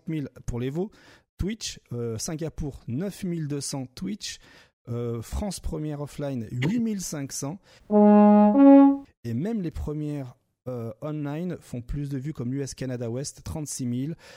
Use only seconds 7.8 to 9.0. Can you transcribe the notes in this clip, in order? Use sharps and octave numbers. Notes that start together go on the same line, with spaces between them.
G#3
C#4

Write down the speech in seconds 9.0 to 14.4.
et même les premières euh, online font plus de vues comme l'US Canada West 36 000.